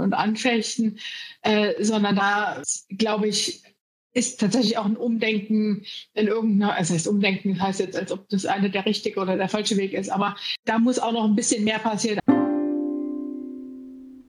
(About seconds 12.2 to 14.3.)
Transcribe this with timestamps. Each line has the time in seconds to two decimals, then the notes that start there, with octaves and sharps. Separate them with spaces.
12.28 C4 D4 F4 G4 C6